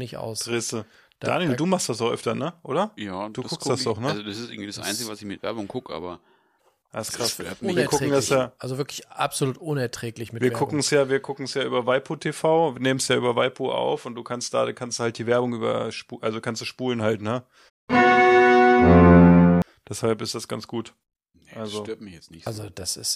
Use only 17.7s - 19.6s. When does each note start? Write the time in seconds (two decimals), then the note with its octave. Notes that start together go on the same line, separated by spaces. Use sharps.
17.90 B3 F#4
18.83 F2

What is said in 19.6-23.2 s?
Deshalb ist das ganz gut. das Also, stört mich jetzt nicht. Also so. das ist